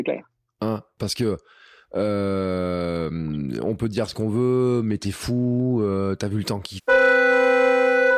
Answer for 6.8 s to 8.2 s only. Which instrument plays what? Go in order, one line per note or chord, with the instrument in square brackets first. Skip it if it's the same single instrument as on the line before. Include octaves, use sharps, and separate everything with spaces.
[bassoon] C4 [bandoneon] B4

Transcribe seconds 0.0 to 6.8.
clair. Hein, parce que euh, on peut dire ce qu'on veut, mais t'es fou, euh, t'as vu le temps qu'il